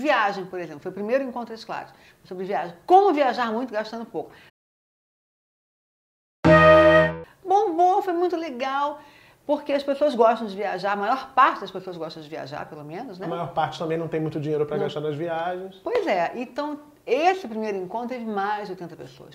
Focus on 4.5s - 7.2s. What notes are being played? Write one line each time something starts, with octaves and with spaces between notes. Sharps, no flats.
E2 D#5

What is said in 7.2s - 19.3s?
Bom, bom, foi muito legal, porque as pessoas gostam de viajar, a maior parte das pessoas gostam de viajar, pelo menos, né? A maior parte também não tem muito dinheiro para gastar nas viagens. Pois é, então esse primeiro encontro teve mais de 80 pessoas.